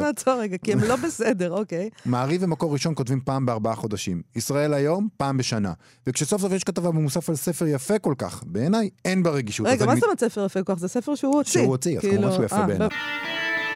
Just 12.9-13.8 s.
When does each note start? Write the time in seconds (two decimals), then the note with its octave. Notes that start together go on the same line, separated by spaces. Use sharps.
12.91 D4 A#4
13.14 A#4
13.25 E4
13.36 A4
13.57 D4 A4